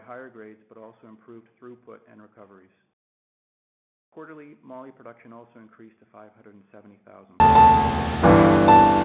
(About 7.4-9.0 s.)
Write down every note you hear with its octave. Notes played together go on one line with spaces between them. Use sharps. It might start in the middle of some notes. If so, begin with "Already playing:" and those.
Already playing: E1 D2 C3 A5
A5
G1 G2 E3
A5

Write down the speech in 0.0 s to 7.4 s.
higher grades, but also improved throughput and recoveries. Quarterly moly production also increased to 570,000